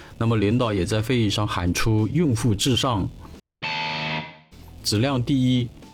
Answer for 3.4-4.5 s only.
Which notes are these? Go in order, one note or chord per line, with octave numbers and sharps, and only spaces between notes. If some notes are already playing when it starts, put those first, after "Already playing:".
D#2 A5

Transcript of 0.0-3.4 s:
那么领导也在会议上喊出“用户至上，